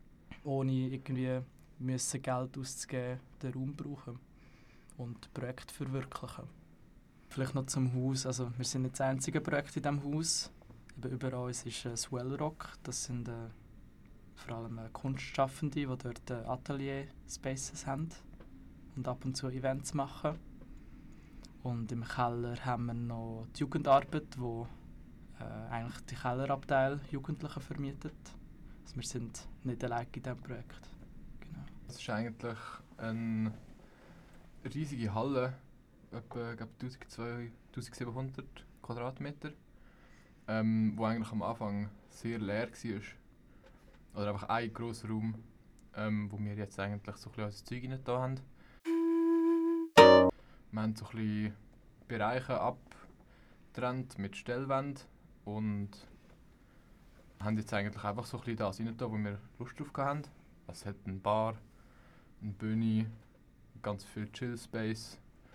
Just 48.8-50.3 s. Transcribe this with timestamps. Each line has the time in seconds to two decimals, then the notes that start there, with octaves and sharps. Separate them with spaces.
48.85 E4
49.97 F#2 D#4 F#4 A#4 D5 C6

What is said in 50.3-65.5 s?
Wir haben so ein bisschen Bereiche abgetrennt mit Stellwänden und haben jetzt eigentlich einfach so ein bisschen das rein, wo wir Lust drauf hatten. Es hat eine Bar, eine Bühne, ganz viel Chill-Space